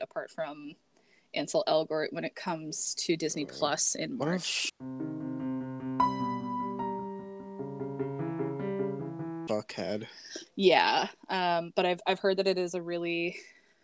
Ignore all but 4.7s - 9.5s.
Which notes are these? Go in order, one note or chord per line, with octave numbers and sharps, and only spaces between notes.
C3
D#3
C3
C3
C3
C3
G3 B5
B2
B2
G3
G3 A#5
G3
G3
G3
C#3
C#3
C#3
E3
C#3
G3
C#3
E3
E3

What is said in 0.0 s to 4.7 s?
Apart from Ansel Elgort, when it comes to Disney Plus in March.